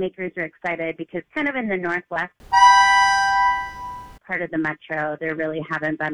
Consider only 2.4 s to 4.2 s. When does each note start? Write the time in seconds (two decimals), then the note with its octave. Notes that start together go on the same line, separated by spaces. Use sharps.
2.54 G5 B5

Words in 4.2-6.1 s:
part of the metro, there really haven't been